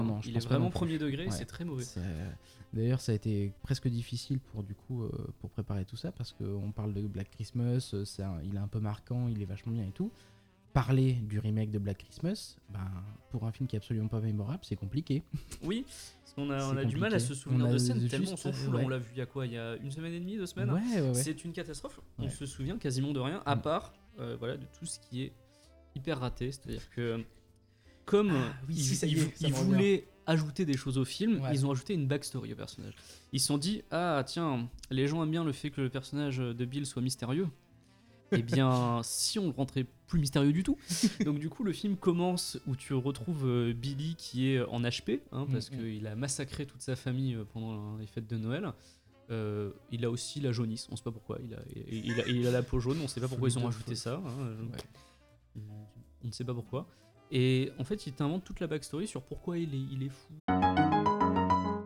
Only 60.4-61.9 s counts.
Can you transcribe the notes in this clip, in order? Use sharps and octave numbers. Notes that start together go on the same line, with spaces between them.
F#2 F#5
F#2 G#5
D#3 F#5
G#3 G#5
G#3 B5
F#2 B5
F#2 A#5
F#2 B5
G#3